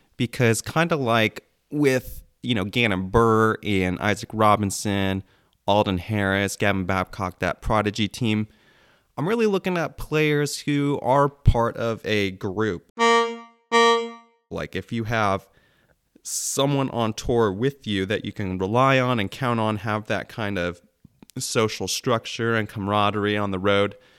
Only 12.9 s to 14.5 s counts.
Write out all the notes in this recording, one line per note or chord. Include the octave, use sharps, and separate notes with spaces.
A#3
A#3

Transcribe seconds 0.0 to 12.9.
because kind of like with, you know, Gannon Buhr and Isaac Robinson, Alden Harris, Gavin Babcock, that prodigy team, I'm really looking at players who are part of a group.